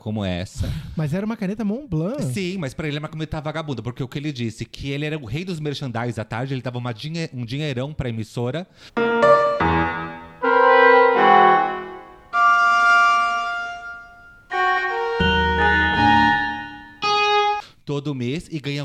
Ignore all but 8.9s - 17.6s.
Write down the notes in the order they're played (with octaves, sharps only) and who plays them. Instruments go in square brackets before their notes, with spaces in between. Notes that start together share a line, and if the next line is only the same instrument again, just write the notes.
[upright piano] A#3
D5
E2
[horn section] C4 A#4 B4
E3 G#3 C4 F#4
[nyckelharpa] F5 [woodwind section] D6
[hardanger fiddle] F#4 G5 [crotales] A#6
[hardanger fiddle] A#4
[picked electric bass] D#2 F#3 [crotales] F#6 F7 G7
[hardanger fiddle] D#4 G#4 [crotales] F#6 A6
[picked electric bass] D1 A2 D4 [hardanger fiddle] G#5 A#5
[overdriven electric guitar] G#4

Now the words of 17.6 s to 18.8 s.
todo mês e ganha